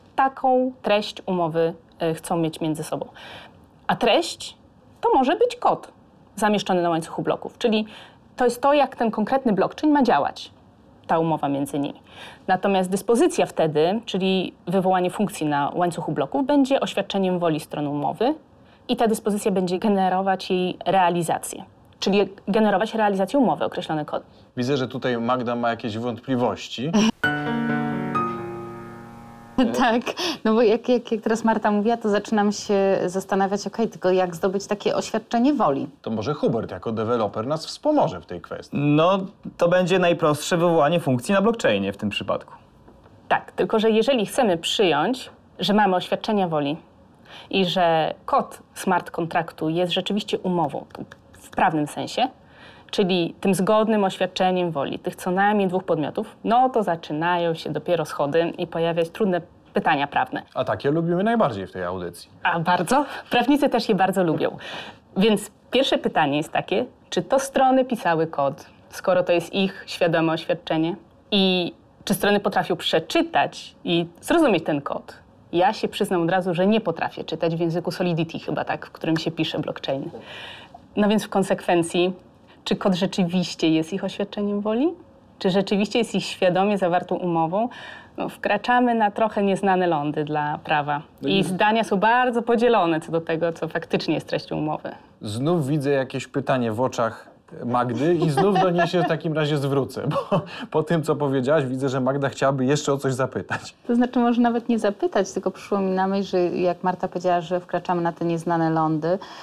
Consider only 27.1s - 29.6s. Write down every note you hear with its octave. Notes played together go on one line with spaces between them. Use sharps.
D3 F#6
A#3
D3
F#3
A#2 D#6
A#2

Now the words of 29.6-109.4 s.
Tak, no bo jak, jak, jak teraz Marta mówiła, to zaczynam się zastanawiać, okej, tylko jak zdobyć takie oświadczenie woli? To może Hubert jako deweloper nas wspomoże w tej kwestii. No, to będzie najprostsze wywołanie funkcji na blockchainie w tym przypadku. Tak, tylko że jeżeli chcemy przyjąć, że mamy oświadczenia woli i że kod smart kontraktu jest rzeczywiście umową w prawnym sensie, czyli tym zgodnym oświadczeniem woli tych co najmniej dwóch podmiotów, no to zaczynają się dopiero schody i pojawiać trudne pytania prawne. A takie lubimy najbardziej w tej audycji. A bardzo? Prawnicy też je bardzo lubią. Więc pierwsze pytanie jest takie, czy to strony pisały kod, skoro to jest ich świadome oświadczenie? I czy strony potrafią przeczytać i zrozumieć ten kod? Ja się przyznam od razu, że nie potrafię czytać w języku Solidity chyba tak, w którym się pisze blockchain. No więc w konsekwencji, czy kod rzeczywiście jest ich oświadczeniem woli? Czy rzeczywiście jest ich świadomie zawartą umową? No, wkraczamy na trochę nieznane lądy dla prawa. I zdania są bardzo podzielone co do tego, co faktycznie jest treścią umowy. Znów widzę jakieś pytanie w oczach Magdy i znów do niej się w takim razie zwrócę, bo po tym, co powiedziałaś, widzę, że Magda chciałaby jeszcze o coś zapytać. To znaczy może nawet nie zapytać, tylko przyszło mi na myśl, że jak Marta powiedziała, że wkraczamy na te nieznane lądy,